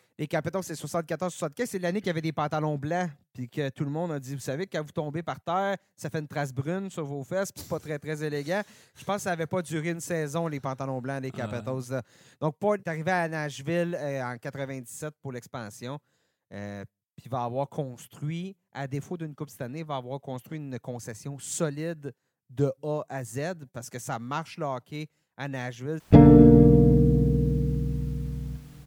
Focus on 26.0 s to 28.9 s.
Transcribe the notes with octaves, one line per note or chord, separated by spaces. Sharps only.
B1 D3 D#3 A#3